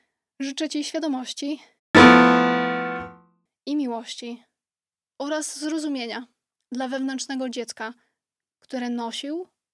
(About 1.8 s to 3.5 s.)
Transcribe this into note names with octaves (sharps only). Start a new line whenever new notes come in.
F3 A3 B3 E4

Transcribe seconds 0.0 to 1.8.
Życzę Ci świadomości